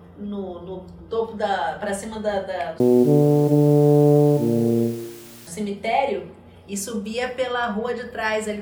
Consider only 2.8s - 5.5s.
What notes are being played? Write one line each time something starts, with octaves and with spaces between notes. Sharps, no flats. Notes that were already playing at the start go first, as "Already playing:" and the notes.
Already playing: B2
D3
D3
A#2